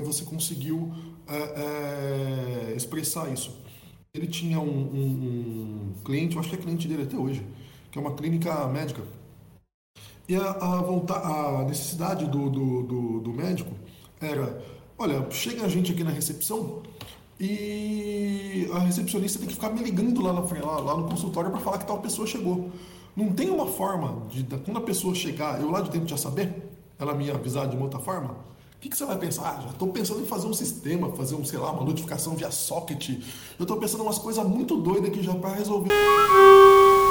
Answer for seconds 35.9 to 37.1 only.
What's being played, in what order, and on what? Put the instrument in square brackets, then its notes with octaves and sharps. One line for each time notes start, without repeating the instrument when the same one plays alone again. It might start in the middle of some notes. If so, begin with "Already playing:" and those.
Already playing: [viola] G#4
[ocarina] C#6
E6
C#6
[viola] G4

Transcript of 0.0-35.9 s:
você conseguiu é, é, expressar isso. Ele tinha um, um, um, cliente, eu acho que é cliente dele até hoje, que é uma clínica médica. E a, a, a necessidade do, do, do, do médico era: olha, chega a gente aqui na recepção e a recepcionista tem que ficar me ligando lá, na, lá, lá no consultório para falar que tal pessoa chegou. Não tem uma forma de, quando a pessoa chegar, eu lá de dentro já saber, ela me avisar de uma outra forma? Que, que você vai pensar? Ah, já estou pensando em fazer um sistema, fazer um, sei lá, uma notificação via socket. Eu estou pensando em umas coisas muito doidas aqui já para resolver